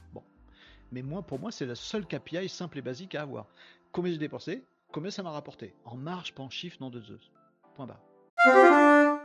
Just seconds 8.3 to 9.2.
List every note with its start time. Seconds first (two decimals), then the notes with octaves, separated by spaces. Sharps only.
8.38 F5
8.46 C4
8.54 G4
8.62 F4
8.70 D4